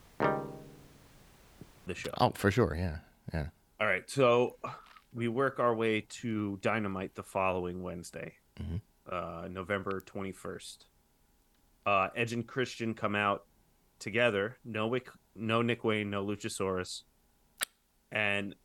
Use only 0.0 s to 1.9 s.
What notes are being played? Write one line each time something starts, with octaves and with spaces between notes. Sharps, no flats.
C#2 D#3 G3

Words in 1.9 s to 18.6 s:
the show. oh, for sure. Yeah, yeah. All right, so we work our way to Dynamite the following Wednesday, uh, November twenty first. Uh, Edge and Christian come out together. No Wick, no Nick Wayne, no Luchasaurus, and